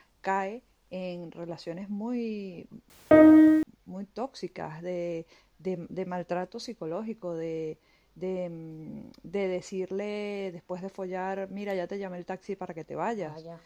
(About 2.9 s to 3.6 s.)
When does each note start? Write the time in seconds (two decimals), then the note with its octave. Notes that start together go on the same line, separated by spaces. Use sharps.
3.11 D#4